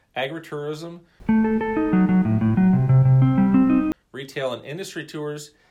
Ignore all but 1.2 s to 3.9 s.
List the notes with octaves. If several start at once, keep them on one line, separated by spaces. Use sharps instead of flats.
A3
A4
A4
D#4
F#3
F#3
A2
A2
F#3
C3
C3
C3
C4
G3
C4
D#4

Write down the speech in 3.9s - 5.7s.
retail and industry tours,